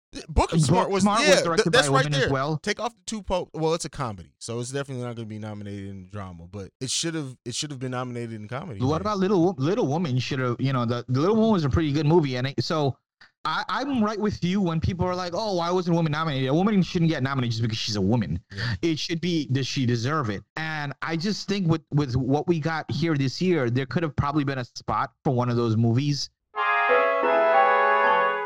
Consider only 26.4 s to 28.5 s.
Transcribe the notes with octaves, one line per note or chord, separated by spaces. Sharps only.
G#4 D5 F5 G5 A#5 C6
C#4 B4 E5
A3 E4 G4 G#4 B4 E5 G#5
C#5 G5
A5 C#6